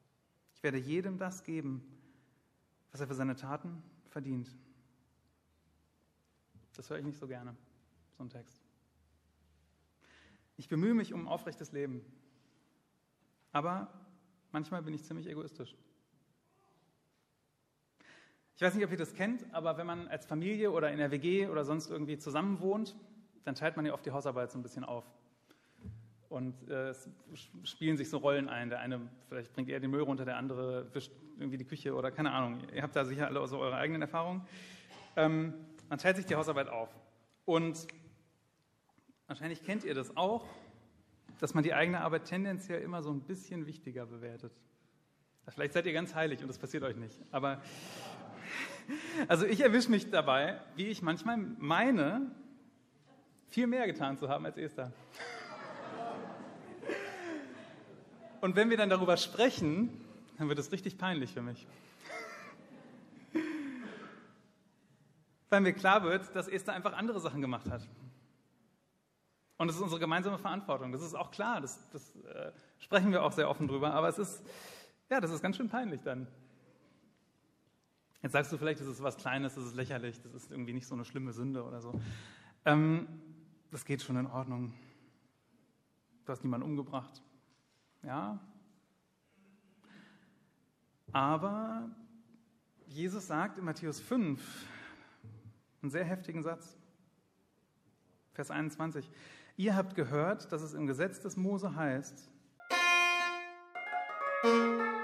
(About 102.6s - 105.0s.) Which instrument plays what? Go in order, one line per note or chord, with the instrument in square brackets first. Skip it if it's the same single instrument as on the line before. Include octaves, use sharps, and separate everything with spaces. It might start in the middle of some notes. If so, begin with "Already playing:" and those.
Already playing: [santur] F5
[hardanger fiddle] F4
[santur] F5
G#5
F5
D#5
C#5
D#5
[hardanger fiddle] A#3 [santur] C#5
[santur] G#4
G#4